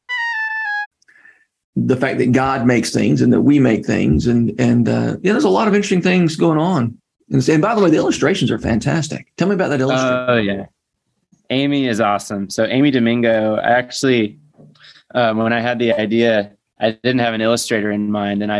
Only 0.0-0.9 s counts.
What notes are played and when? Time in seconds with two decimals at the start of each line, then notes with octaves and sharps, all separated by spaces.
0.09 B5
0.18 A#5
0.34 A5
0.49 A5
0.65 G#5